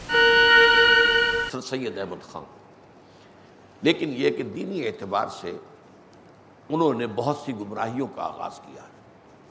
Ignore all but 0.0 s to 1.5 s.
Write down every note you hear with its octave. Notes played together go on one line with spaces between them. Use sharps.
A#4 F#6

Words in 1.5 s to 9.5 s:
سر سید احمد خان۔ لیکن یہ کہ دینی اعتبار سے انہوں نے بہت سی گمراہیوں کا آغاز کیا۔ ہے